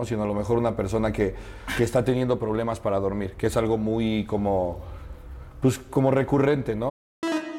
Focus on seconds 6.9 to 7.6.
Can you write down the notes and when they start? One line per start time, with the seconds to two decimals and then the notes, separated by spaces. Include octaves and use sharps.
7.23 E4
7.32 D#4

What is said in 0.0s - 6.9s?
sino a lo mejor una persona que, que está teniendo problemas para dormir, que es algo muy como, pues, como recurrente, ¿no?